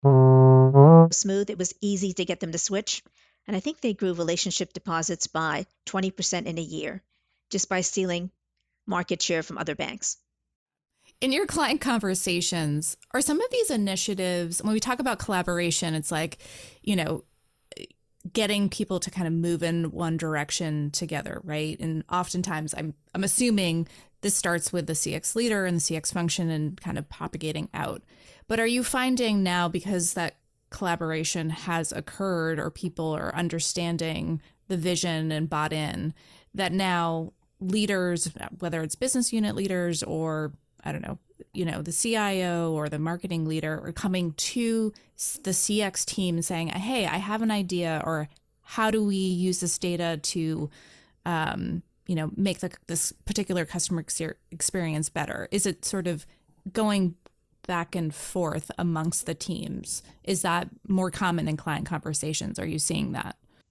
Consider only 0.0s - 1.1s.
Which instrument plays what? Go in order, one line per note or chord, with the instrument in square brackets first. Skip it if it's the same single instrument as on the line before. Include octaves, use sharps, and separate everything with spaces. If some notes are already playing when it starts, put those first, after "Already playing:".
[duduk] C#3
C3
C#3
E3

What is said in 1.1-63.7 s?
smooth, it was easy to get them to switch. And I think they grew relationship deposits by 20% in a year just by stealing market share from other banks. In your client conversations, are some of these initiatives, when we talk about collaboration, it's like, you know, getting people to kind of move in one direction together, right? And oftentimes I'm I'm assuming this starts with the CX leader and the CX function and kind of propagating out. But are you finding now because that collaboration has occurred or people are understanding the vision and bought in that now leaders whether it's business unit leaders or I don't know, you know, the CIO or the marketing leader are coming to the CX team saying, "Hey, I have an idea," or "How do we use this data to, um, you know, make the, this particular customer ex- experience better?" Is it sort of going back and forth amongst the teams? Is that more common in client conversations? Are you seeing that?